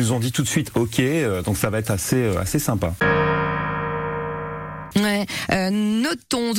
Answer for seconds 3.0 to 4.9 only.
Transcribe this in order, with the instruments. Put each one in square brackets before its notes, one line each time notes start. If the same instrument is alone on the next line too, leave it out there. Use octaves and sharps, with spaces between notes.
[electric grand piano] G#1 F#2 A#4 G#6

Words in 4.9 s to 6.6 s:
Ouais. Euh, notons